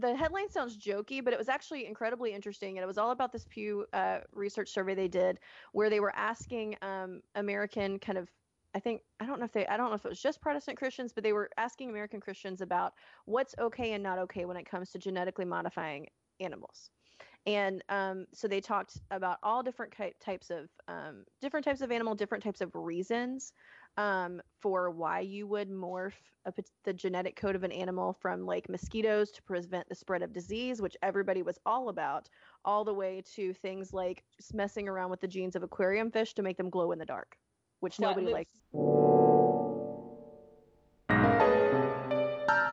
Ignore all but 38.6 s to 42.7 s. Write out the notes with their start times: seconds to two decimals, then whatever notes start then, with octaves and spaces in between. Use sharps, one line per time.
38.75 A#2 D3 F#3 B3 C#4 D4
41.09 B1 G#2 A#6
41.23 A3 C#4 A#4 F5
41.40 G#4 B4 C#5 D#5 A5
41.72 C3
42.11 D5
42.48 A5 A#5 E6 F6 G6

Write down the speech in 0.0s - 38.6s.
the headline sounds jokey, but it was actually incredibly interesting, and it was all about this Pew uh, research survey they did, where they were asking um, American kind of I think I don't know if they I don't know if it was just Protestant Christians, but they were asking American Christians about what's okay and not okay when it comes to genetically modifying animals. And um, so they talked about all different types of um, different types of animal, different types of reasons um, for why you would morph a, the genetic code of an animal from like mosquitoes to prevent the spread of disease, which everybody was all about, all the way to things like messing around with the genes of aquarium fish to make them glow in the dark, which nobody liked.